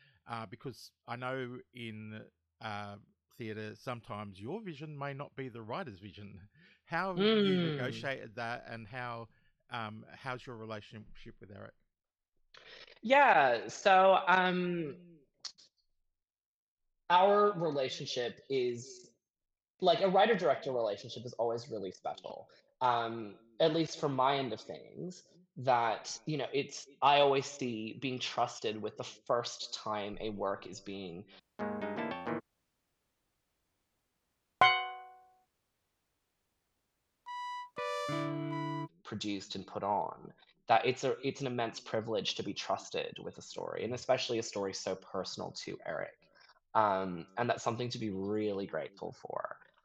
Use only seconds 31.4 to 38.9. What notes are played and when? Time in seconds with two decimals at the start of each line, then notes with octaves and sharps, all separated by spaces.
31.59 D#2 G#2 D#3 G#3
31.82 G2 G#3 D#4
31.96 A1 D3 A#3 D#4 E4 A5
32.11 F2 C#5 G5 A5
32.26 D2 A#2 D#3 E3
34.61 F#5 C6
37.27 B5
37.78 B4 D5
38.09 D3 E4
38.51 B5